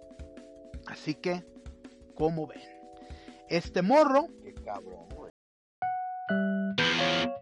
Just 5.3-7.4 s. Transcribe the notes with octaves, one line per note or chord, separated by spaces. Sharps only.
F#5
G3 E5 F#6
E2 F3 B4 G6
C#5 F5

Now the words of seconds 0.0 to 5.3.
Así que, ¿cómo ven? Este morro Qué cabrón,